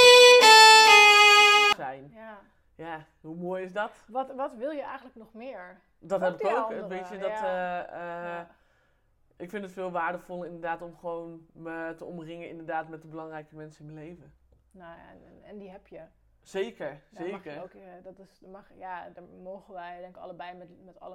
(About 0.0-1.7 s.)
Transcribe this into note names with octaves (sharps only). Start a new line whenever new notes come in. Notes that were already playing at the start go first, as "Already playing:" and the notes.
Already playing: B4
A4
G#4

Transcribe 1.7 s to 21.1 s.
zijn. ja. Ja, hoe mooi is dat? Wat, wat wil je eigenlijk nog meer? Dat Ook heb ik ook. anderen, Weet je, dat... ja. eh, eh. Ik vind het veel waardevol inderdaad om gewoon me te omringen inderdaad met de belangrijke mensen in mijn leven. Nou ja, en, die heb je. Zeker, Daar mag zeker. ook, eh, dat is, mag, ja, daar mogen wij denk ik allebei met, met alle